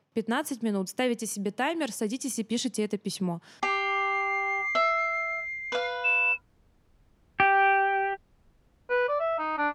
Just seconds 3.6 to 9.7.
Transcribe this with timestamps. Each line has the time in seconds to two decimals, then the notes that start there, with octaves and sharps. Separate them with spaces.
3.63 G4 C7
4.75 E5
5.72 B4 F5
6.04 E7
7.40 G4
8.90 B4
9.08 D5
9.20 E5
9.39 D#4
9.58 D4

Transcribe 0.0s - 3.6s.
15 минут, ставите себе таймер, садитесь и пишете это письмо.